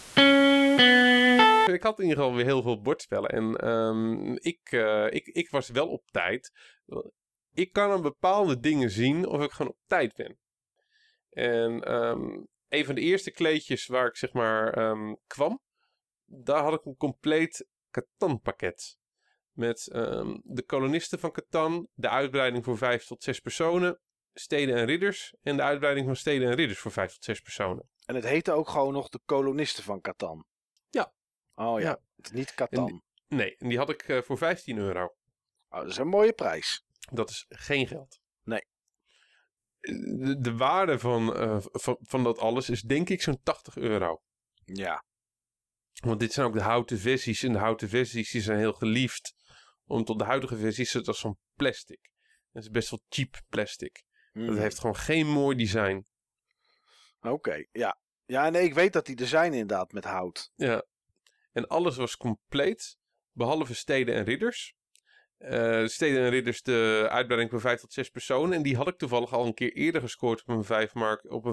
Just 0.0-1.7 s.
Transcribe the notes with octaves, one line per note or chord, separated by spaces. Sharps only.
C#4
B3
A4